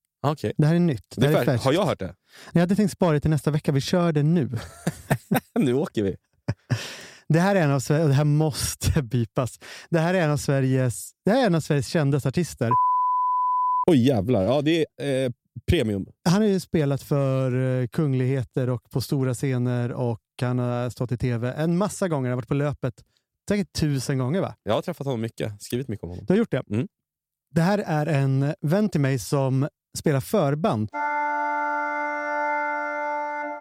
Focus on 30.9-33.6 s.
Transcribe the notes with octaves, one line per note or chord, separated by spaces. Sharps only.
D4 F5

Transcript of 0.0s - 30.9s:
Ah, Okej. Det här är nytt. Det, Det är här är fär- färskt. har jag hört det? Jag hade tänkt spara det till nästa vecka. Vi kör det nu. nu åker vi. Det här är en av Sver- det här måste bipas. Det här är en av Sveriges, det här är en av Sveriges kändaste artister. Oj jävlar. Ja, det är eh, premium. Han har ju spelat för eh, kungligheter och på stora scener och han har stått i tv en massa gånger. Han har varit på löpet säkert tusen gånger. va? Jag har träffat honom mycket. Skrivit mycket om honom. Du har gjort det? Mm. Det här är en vän till mig som spelar förband